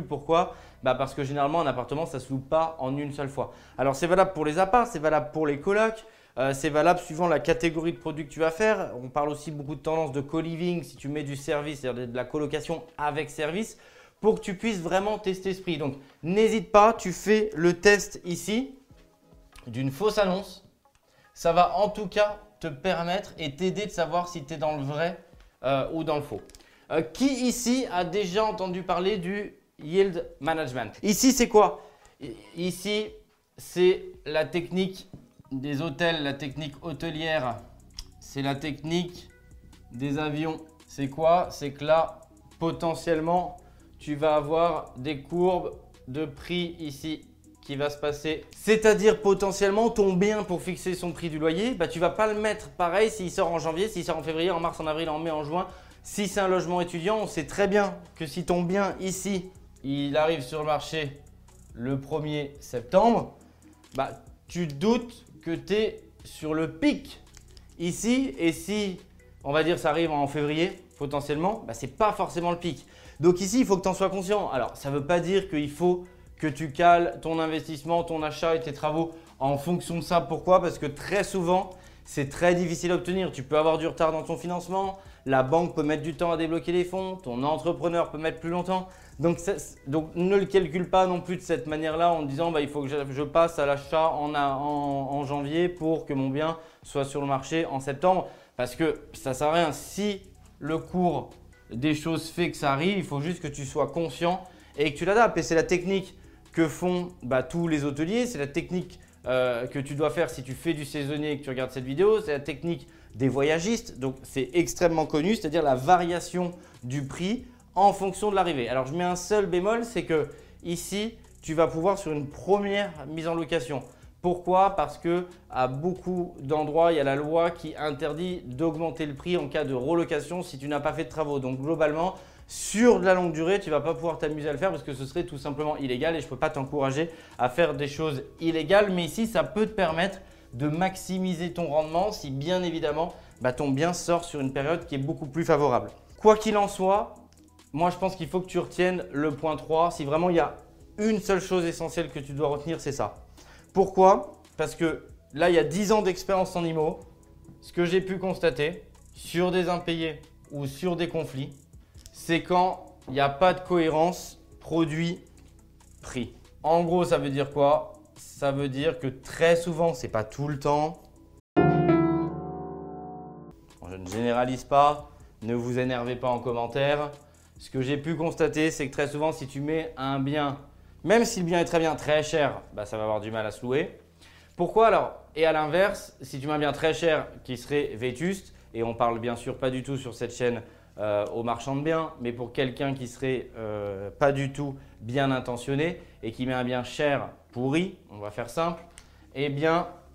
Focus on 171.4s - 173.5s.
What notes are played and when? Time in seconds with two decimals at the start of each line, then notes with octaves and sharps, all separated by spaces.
171.57 D#2 D3 F3 F4
171.89 E4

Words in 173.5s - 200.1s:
je ne généralise pas, ne vous énervez pas en commentaire. Ce que j'ai pu constater, c'est que très souvent, si tu mets un bien, même si le bien est très bien, très cher, bah, ça va avoir du mal à se louer. Pourquoi? Alors Et à l'inverse, si tu mets un bien très cher qui serait vétuste, et on parle bien sûr pas du tout sur cette chaîne euh, au marchand de biens, mais pour quelqu'un qui serait euh, pas du tout bien intentionné et qui met un bien cher pourri, on va faire simple, eh bien